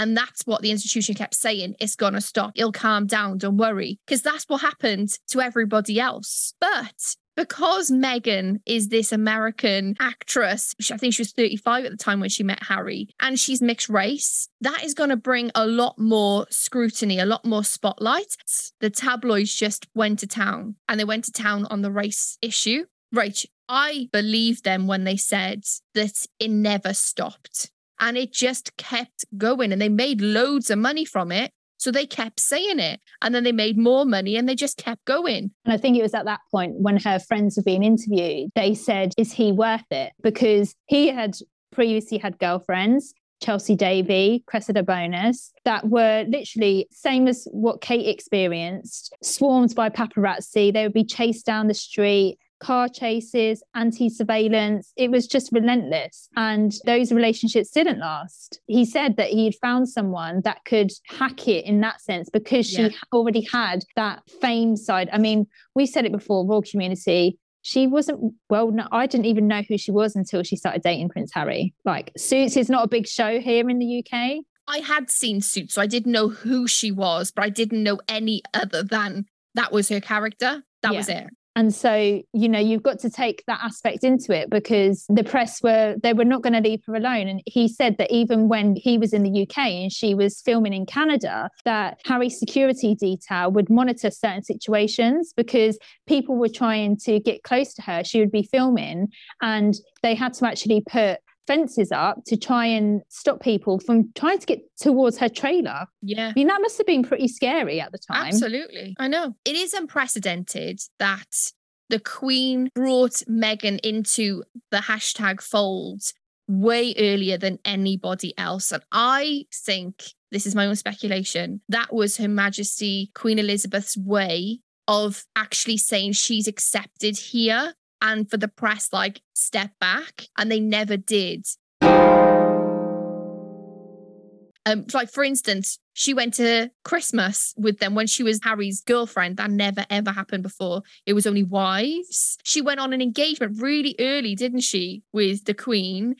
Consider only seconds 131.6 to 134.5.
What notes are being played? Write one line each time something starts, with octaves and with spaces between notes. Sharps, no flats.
F3 G3 G#3 D#4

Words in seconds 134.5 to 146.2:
Um like for instance she went to christmas with them when she was harry's girlfriend. That never ever happened before. It was only wives. She went on an engagement really early didn't she with the queen?